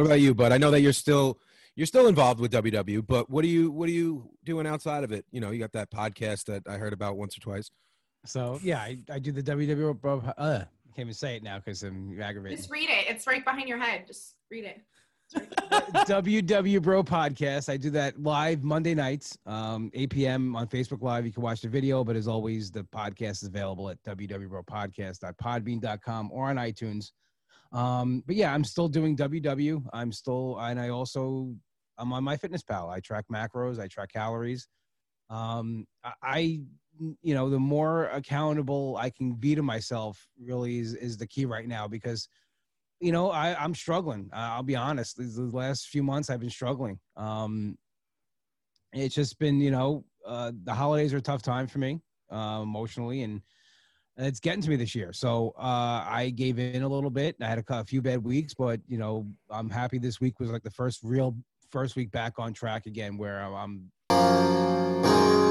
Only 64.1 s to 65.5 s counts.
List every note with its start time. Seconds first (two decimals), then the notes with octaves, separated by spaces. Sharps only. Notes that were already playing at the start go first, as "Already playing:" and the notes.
Already playing: F#2 F3 A#3 F4
65.04 F#2 D#3 G#3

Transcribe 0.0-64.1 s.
What about you? But I know that you're still you're still involved with WW. But what are you what are you doing outside of it? You know, you got that podcast that I heard about once or twice. So yeah, I, I do the WW. Bro, uh, I can't even say it now because I'm aggravated. just read it it's right behind your head just read it WW Bro podcast. I do that live Monday nights, um, 8 p.m. on Facebook Live. You can watch the video, but as always, the podcast is available at www.podcast.podbean.com or on iTunes. Um, but yeah, I'm still doing WW. I'm still, and I also, I'm on MyFitnessPal. I track macros, I track calories. Um, I, you know, the more accountable I can be to myself really is, is the key right now because you know, I, I'm struggling. I'll be honest. These the last few months, I've been struggling. Um, it's just been, you know, uh, the holidays are a tough time for me uh, emotionally, and, it's getting to me this year. So uh, I gave in a little bit. I had a, a few bad weeks, but you know, I'm happy this week was like the first real first week back on track again, where I'm